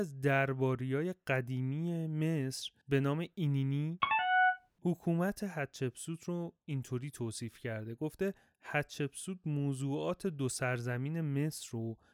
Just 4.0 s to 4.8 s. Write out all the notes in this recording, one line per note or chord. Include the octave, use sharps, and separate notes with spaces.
C#6
A5
F#5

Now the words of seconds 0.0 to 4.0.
از درباری های قدیمی مصر به نام اینینی